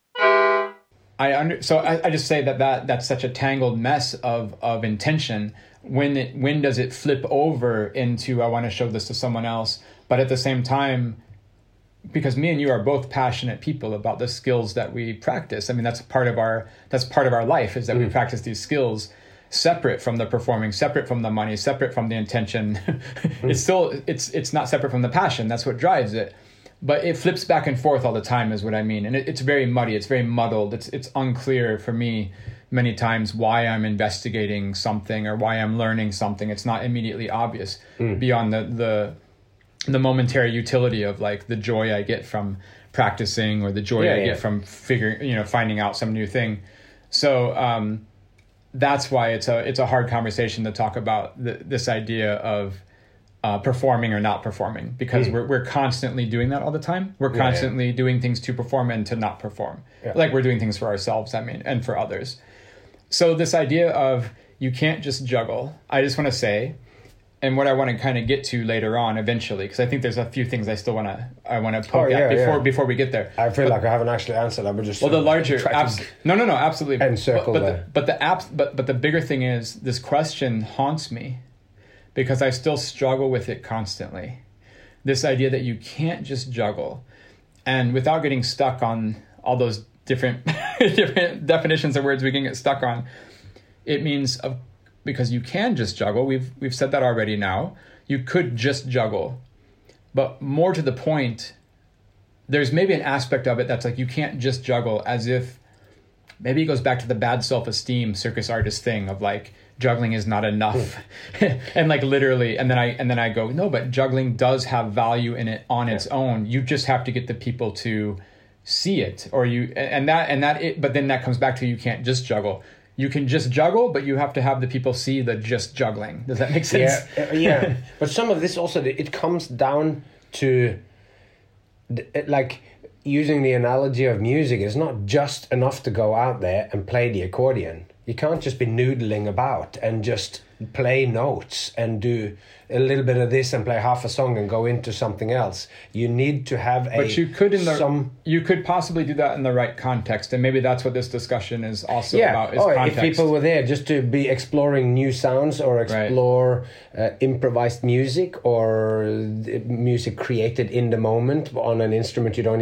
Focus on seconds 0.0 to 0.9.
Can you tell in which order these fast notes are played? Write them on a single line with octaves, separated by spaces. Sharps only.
B4 G#3 E4 G4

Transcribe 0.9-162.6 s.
i under so I, I just say that that that's such a tangled mess of of intention. When it when does it flip over into i want to show this to someone else? But at the same time because me and you are both passionate people about the skills that we practice. I mean that's part of our that's part of our life is that we mm. practice these skills separate from the performing separate from the money separate from the intention. It's mm. still it's it's not separate from the passion. That's what drives it but it flips back and forth all the time is what i mean. And it, it's very muddy. It's very muddled. It's it's unclear for me many times why i'm investigating something or why i'm learning something. It's not immediately obvious beyond the the the momentary utility of like the joy i get from practicing or the joy Yeah, i yeah. get from figuring you know finding out some new thing. So um that's why it's a it's a hard conversation to talk about th- this idea of uh, performing or not performing because we're we're constantly doing that all the time. We're Hmm. yeah. constantly doing things to perform and to not perform. Yeah. Like we're doing things for ourselves, I mean, and for others. So this idea of you can't just juggle. I just want to say, and what I want to kind of get to later on, eventually, because I think there's a few things I still want to I want to poke Oh, at before before we get there. I feel like I haven't actually answered. I would just Well, the larger abs- no, no, no, absolutely. Encircle but, but the- the but the apps, but but the bigger thing is this question haunts me because I still struggle with it constantly. This idea that you can't just juggle, and without getting stuck on all those different different definitions of words we can get stuck on, it means of because you can just juggle. We've we've said that already. Now you could just juggle, but more to the point, there's maybe an aspect of it that's like you can't just juggle as if maybe it goes back to the bad self-esteem circus artist thing of like juggling is not enough and like literally and then i and then i go no but juggling does have value in it on its own you just have to get the people to see it or you and that and that it but then that comes back to you can't just juggle you can just juggle but you have to have the people see the just juggling does that make sense yeah, uh, yeah. But some of this also it comes down to like using the analogy of music. It's not just enough to go out there and play the accordion. You can't just be noodling about and just play notes and do a little bit of this and play half a song and go into something else. You need to have a but you could in the some you could possibly do that in the right context and maybe that's what this discussion is also yeah. about is oh, context if people were there just to be exploring new sounds or explore uh, improvised music or uh, music created in the moment on an instrument you don't